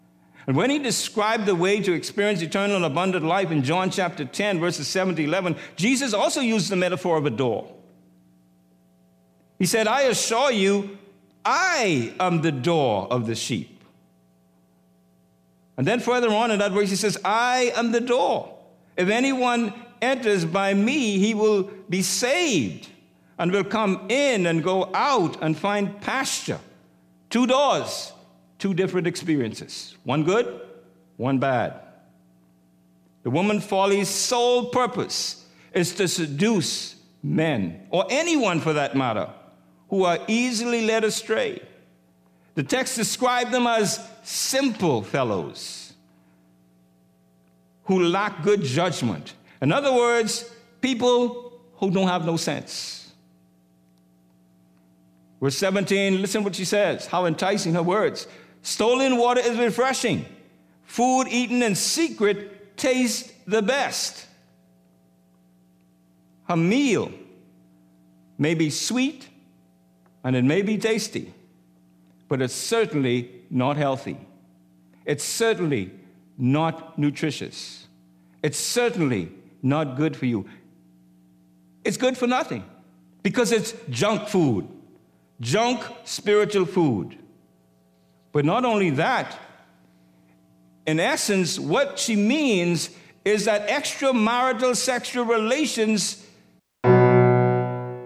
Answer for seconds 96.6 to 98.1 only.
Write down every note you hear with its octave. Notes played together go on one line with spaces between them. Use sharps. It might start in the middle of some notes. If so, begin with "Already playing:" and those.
B2 F#3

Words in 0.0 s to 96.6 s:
And when he described the way to experience eternal and abundant life in John chapter 10, verses 7 to 11, Jesus also used the metaphor of a door. He said, I assure you, I am the door of the sheep. And then further on in that verse, he says, I am the door. If anyone enters by me, he will be saved and will come in and go out and find pasture. Two doors, two different experiences one good, one bad. The woman folly's sole purpose is to seduce men, or anyone for that matter, who are easily led astray. The text describes them as simple fellows who lack good judgment. In other words, people who don't have no sense. Verse 17, listen what she says, how enticing her words. Stolen water is refreshing. Food eaten in secret tastes the best. Her meal may be sweet and it may be tasty, but it's certainly not healthy. It's certainly not nutritious. It's certainly not good for you. It's good for nothing because it's junk food, junk spiritual food. But not only that, in essence, what she means is that extramarital sexual relations